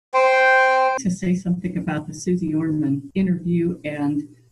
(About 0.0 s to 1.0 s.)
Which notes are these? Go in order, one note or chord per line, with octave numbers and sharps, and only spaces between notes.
C5 G5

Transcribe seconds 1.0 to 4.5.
to say something about the Suze Orman interview, and